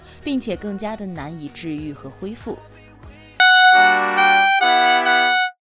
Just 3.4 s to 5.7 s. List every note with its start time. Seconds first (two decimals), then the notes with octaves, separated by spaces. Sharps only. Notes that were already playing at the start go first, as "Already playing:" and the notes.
Already playing: F#5
3.73 G3 A#3 D4 F#4
4.17 G5
4.60 B3 E4 G4 F#5
5.04 F#5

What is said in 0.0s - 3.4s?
并且更加的难以治愈和恢复。